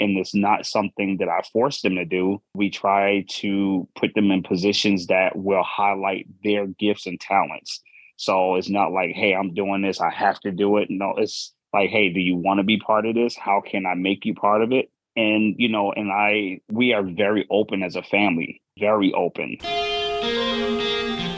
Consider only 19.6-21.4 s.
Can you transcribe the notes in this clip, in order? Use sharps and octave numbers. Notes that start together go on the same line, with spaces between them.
F4 G#4
A#3 A#4
C5
G#4
A#3
G4
F3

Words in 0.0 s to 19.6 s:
And it's not something that I force them to do. We try to put them in positions that will highlight their gifts and talents. So it's not like, hey, I'm doing this, I have to do it. No, it's like, hey, do you want to be part of this? How can I make you part of it? And, you know, and I, we are very open as a family, very open.